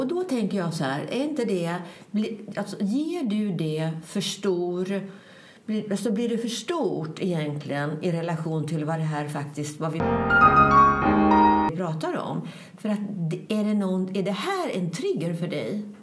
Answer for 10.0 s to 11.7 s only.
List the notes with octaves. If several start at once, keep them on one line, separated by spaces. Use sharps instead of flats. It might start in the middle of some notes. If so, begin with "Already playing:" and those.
Already playing: F1 F2 F3 A#3
F6
C#2 C#3 G#3 D#6
D#6
C#6
D#2 D#3 G#3
A#5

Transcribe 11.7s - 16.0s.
pratar om? För att är det, någon, är det här en trigger för dig?